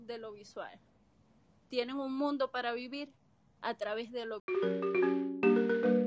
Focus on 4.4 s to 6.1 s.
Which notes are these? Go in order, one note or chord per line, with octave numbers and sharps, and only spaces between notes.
F#4
G4
F#3 C#4 A#4
G4
F#4
F#3 C#4 G4
G3 A#3 D4 G4
A#4
A#4
G3 A#3 D4 B4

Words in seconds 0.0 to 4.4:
de lo visual. Tienen un mundo para vivir a través de lo